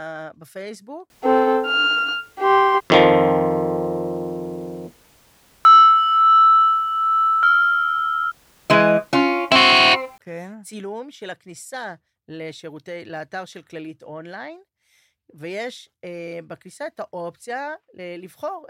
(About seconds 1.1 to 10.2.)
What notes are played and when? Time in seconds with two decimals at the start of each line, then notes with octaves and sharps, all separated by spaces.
1.24 C4 A4
1.67 F6
2.40 G4 C6
2.90 F2 D#3 F3
5.65 E6
7.43 F6
8.70 E3 G#3 D#5
9.13 C#4 F4
9.52 C4 E4 F#4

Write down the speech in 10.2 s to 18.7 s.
כן. צילום של הכניסה לשירותי, לאתר של כללית אונליין. ויש אה, בכניסה את האופציה ל- לבחור